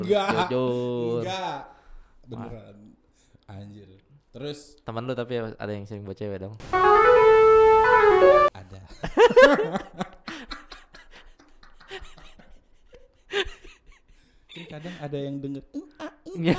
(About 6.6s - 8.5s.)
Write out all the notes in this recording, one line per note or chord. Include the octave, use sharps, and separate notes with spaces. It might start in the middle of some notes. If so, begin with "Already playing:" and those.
F#4
G#4
A4
B4
A4
B4
A4
G#4
F#4
C#5
D5